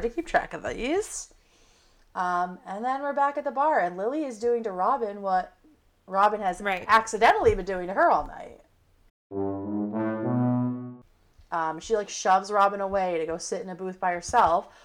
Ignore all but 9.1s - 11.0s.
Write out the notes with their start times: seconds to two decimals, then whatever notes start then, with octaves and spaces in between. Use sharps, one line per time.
9.32 G2
9.62 G#2
9.92 A2
10.23 B2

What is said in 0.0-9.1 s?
to keep track of these. Um, and then we're back at the bar, and Lily is doing to Robin what Robin has Right. accidentally been doing to her all night.